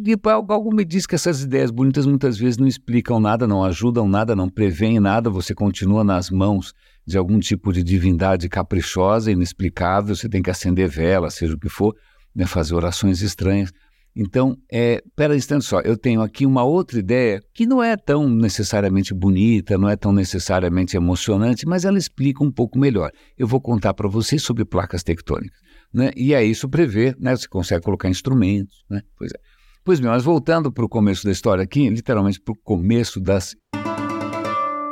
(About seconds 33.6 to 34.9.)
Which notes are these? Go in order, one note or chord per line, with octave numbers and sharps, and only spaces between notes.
D4
E4
D4
E4
D4
E4
D4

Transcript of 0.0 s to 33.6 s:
algo me diz que essas ideias bonitas muitas vezes não explicam nada, não ajudam nada, não prevêem nada, você continua nas mãos de algum tipo de divindade caprichosa, inexplicável, você tem que acender vela, seja o que for, né, fazer orações estranhas. Então, é, pera um instante só, eu tenho aqui uma outra ideia que não é tão necessariamente bonita, não é tão necessariamente emocionante, mas ela explica um pouco melhor. Eu vou contar para vocês sobre placas tectônicas. Né? E aí isso prevê, né? Você consegue colocar instrumentos, né? Pois é. Pois bem, mas voltando para o começo da história aqui, literalmente para o começo das,